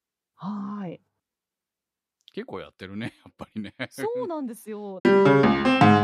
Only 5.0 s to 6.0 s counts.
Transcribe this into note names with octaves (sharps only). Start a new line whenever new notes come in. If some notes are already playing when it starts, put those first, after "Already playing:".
G3
C#3
C#2
C4
G#2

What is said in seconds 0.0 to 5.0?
はい。結構やってるね、 やっぱりね。そうなんですよ。